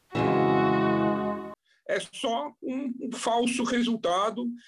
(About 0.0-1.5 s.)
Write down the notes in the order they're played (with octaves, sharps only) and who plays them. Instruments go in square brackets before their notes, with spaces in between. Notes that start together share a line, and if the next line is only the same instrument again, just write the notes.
[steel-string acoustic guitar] F2 C#3 E3 [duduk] G#3 [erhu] F#4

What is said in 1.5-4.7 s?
é só um, falso resultado